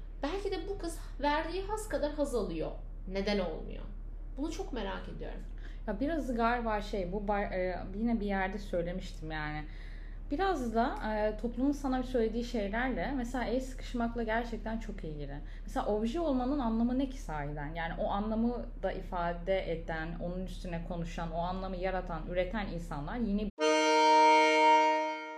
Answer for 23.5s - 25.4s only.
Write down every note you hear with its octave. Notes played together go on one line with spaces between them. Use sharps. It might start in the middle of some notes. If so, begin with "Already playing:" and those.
D#4 A#4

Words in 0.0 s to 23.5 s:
Belki de bu kız verdiği haz kadar haz alıyor. Neden olmuyor? Bunu çok merak ediyorum. Ya biraz galiba şey bu bar- e, yine bir yerde söylemiştim yani. Biraz da e, toplumun sana söylediği şeylerle mesela el sıkışmakla gerçekten çok ilgili. Mesela obje olmanın anlamı ne ki sahiden? Yani o anlamı da ifade eden, onun üstüne konuşan, o anlamı yaratan, üreten insanlar yine